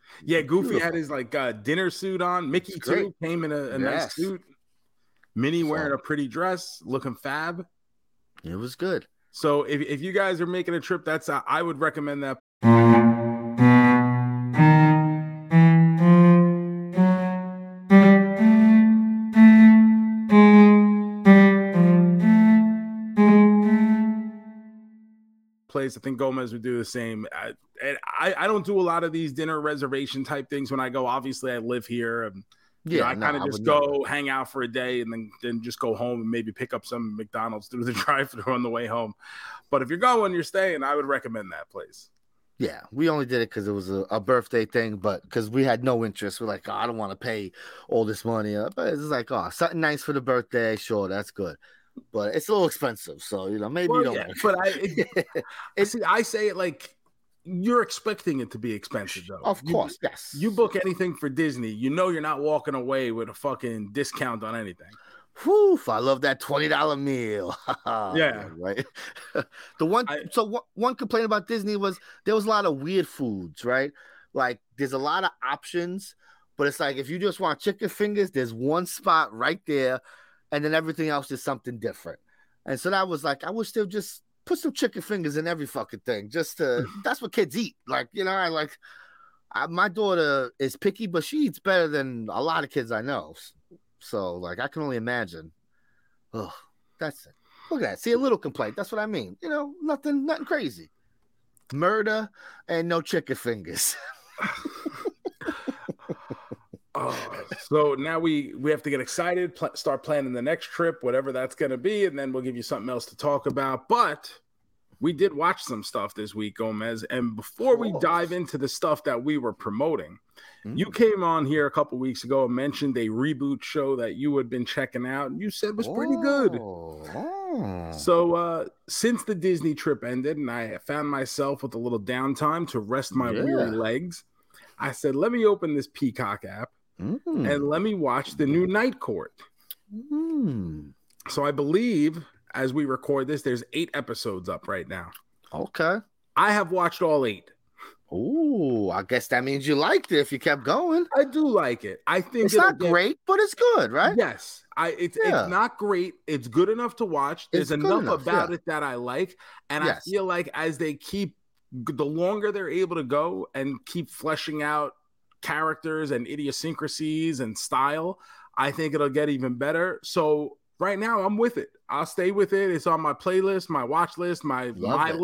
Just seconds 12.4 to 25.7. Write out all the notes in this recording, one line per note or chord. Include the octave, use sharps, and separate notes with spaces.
A#2
B2
D#3
E3
F3
F#3
G3
A3
A3
G#3
G3
F3
A3
G#3
A3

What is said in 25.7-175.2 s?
place. I think Gomez would do the same. I, and I I don't do a lot of these dinner reservation type things when I go. Obviously, I live here. And, you know, Yeah, I no, kind of just go never. hang out for a day and then then just go home and maybe pick up some McDonald's through the drive-through on the way home. But if you're going, you're staying. I would recommend that place. Yeah, we only did it because it was a, a birthday thing, but because we had no interest, we're like, oh, I don't want to pay all this money. Uh, But it's like, oh, something nice for the birthday, sure, that's good. But it's a little expensive, so you know, maybe Well, you don't. yeah, but I, it, I see. I say it like you're expecting it to be expensive, though. of You- course, yes. You book anything for Disney, you know you're not walking away with a fucking discount on anything. Whew, I love that twenty dollar meal. Yeah. right. the one I- so one, one complaint about Disney was there was a lot of weird foods, right? Like there's a lot of options, but it's like if you just want chicken fingers, there's one spot right there, and then everything else is something different. And so that was like, I wish they'd just put some chicken fingers in every fucking thing. Just to that's what kids eat. Like you know, I like. I, my daughter is picky, but she eats better than a lot of kids I know. So, like, I can only imagine. Oh, that's it. Look at that. See a little complaint. That's what I mean. You know, nothing, nothing crazy. Murder and no chicken fingers. Oh, so now we we have to get excited, pl- start planning the next trip, whatever that's going to be, and then we'll give you something else to talk about. But we did watch some stuff this week, Gomez. And before we dive into the stuff that we were promoting, Mm. you came on here a couple weeks ago and mentioned a reboot show that you had been checking out, and you said was pretty good. Oh. So uh since the Disney trip ended and I found myself with a little downtime to rest my Yeah. weary legs, I said, let me open this Peacock app Mm. and let me watch the new Night Court. Mm. So I believe as we record this, there's eight episodes up right now. Okay. I have watched all eight. Oh, I guess that means you liked it if you kept going. I do like it. I think It's not get- great, but it's good, right? Yes, I it's Yeah. it's not great. It's good enough to watch. There's enough, enough, about yeah. it that I like, and Yes. I feel like as they keep the longer they're able to go and keep fleshing out characters and idiosyncrasies and style, I think it'll get even better. So right now I'm with it. I'll stay with it. It's on my playlist, my watch list, my Love my it.